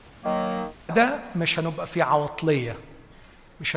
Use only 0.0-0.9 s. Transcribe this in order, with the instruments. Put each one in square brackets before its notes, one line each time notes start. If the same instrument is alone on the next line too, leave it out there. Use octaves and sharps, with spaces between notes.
[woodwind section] D#3 F#3 A#3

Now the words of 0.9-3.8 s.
ده مش هنبقى فيه عواطلية مش